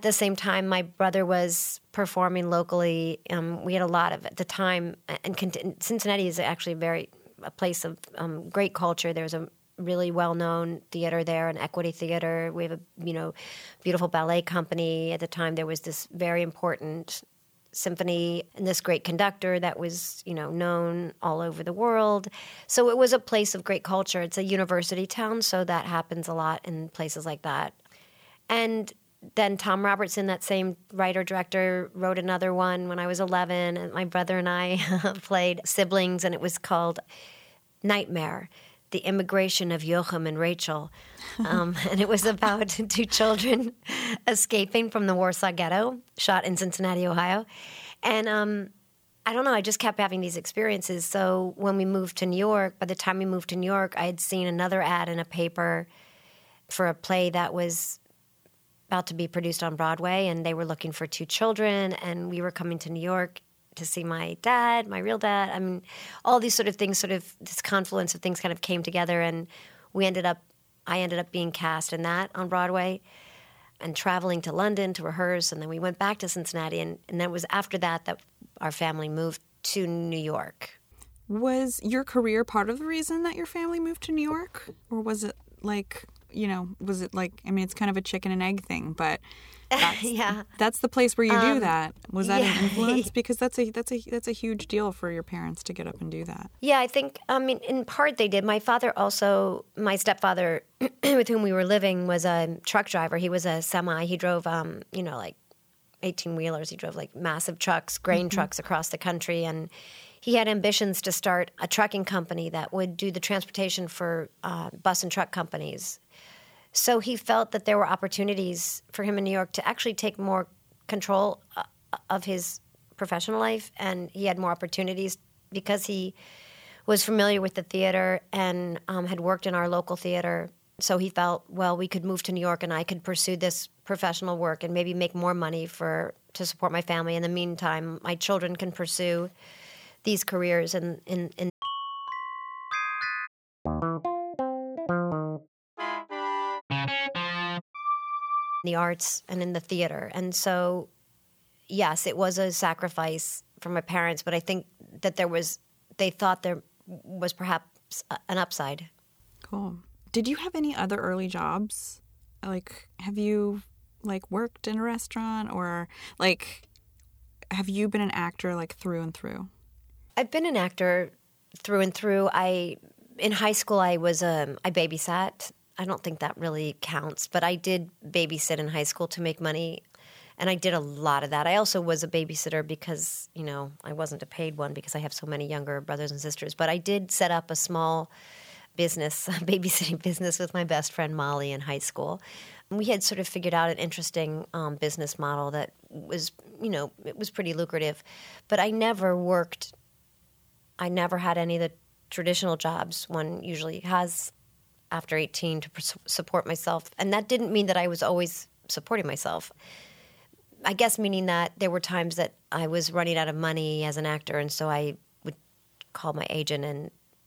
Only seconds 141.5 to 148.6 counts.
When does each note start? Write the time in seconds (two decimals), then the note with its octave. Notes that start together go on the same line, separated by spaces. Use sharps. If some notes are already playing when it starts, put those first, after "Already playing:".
141.62 C#6 F#7
142.08 C6 B6
142.71 D#6 G6 G#6 C7 D7 D#7
143.01 F#6 A6 B6 D#7
143.65 D#2
143.82 E3
144.05 F4
144.39 C4
144.77 E4
144.89 F3
145.12 D#3
145.79 G#3 E4 F4 G#4 B5 C6
146.10 D4 G4 B5
146.71 C#3
146.88 C#4
147.15 F3
147.74 D6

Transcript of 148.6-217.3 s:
the arts and in the theater. And so, yes, it was a sacrifice for my parents, but I think that there was, they thought there was perhaps an upside. Cool. Did you have any other early jobs? Like, have you like worked in a restaurant or like, have you been an actor like through and through? I've been an actor through and through. I in high school I was um, I babysat. I don't think that really counts, but I did babysit in high school to make money and I did a lot of that. I also was a babysitter because, you know, I wasn't a paid one because I have so many younger brothers and sisters, but I did set up a small business, a babysitting business with my best friend Molly in high school. We had sort of figured out an interesting um, business model that was, you know, it was pretty lucrative, but I never worked. I never had any of the traditional jobs one usually has after 18 to support myself. And that didn't mean that I was always supporting myself. I guess meaning that there were times that I was running out of money as an actor, and so I would call my agent and